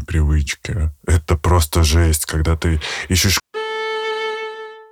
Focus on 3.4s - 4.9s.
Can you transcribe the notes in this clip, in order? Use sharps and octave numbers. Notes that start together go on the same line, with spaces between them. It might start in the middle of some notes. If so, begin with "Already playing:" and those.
A4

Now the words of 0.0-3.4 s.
привычки. Это просто жесть, когда ты ищешь